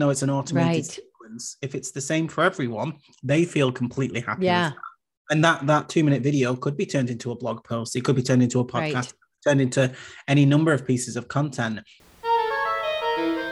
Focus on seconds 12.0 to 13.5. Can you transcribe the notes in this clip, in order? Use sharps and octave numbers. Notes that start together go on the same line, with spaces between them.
A#4
A4
C#5
E5
D#5
A#4
E3
C5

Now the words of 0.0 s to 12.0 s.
though it's an automated right. sequence if it's the same for everyone they feel completely happy yeah and that that two minute video could be turned into a blog post it could be turned into a podcast right. turned into any number of pieces of content